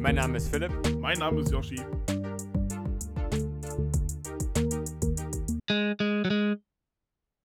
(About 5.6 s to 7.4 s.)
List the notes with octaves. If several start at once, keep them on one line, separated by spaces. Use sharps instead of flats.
G#3
G#3
F#3
G#3